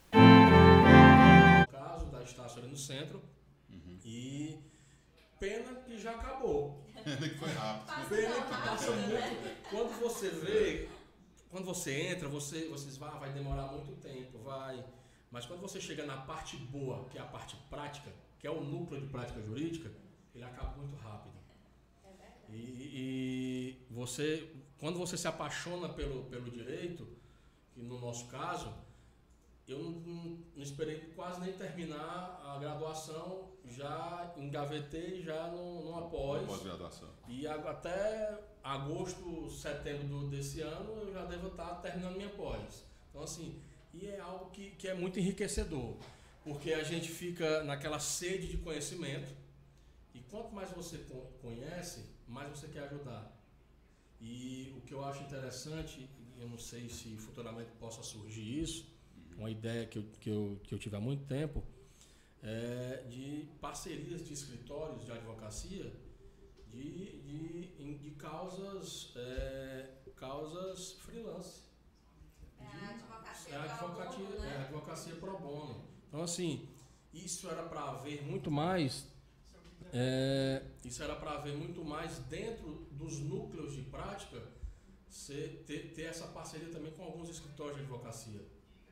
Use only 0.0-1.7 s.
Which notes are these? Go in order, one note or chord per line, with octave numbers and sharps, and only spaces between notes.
A2 F3 C4 A4
F2 C3 G3 A4
F2 D3 F3 A3 C4 G4
E2 D3 F3 G4